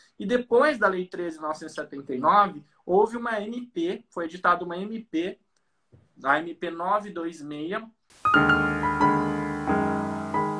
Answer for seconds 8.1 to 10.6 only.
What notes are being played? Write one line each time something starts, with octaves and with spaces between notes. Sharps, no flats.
D#6
D#2 D3 G#3 F6
F6
B5
D#2 D3 G#3 B5
F#2 D#3 G#3
D#3 G#3 B5